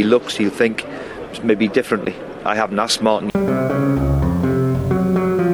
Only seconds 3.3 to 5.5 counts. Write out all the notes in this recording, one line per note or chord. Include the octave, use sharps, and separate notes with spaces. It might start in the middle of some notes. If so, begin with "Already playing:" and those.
G3
C3
C#3
C#2
F2
C3
F#1
F#3
F#3
F3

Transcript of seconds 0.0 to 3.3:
looks, he'll think maybe differently. I haven't asked Martin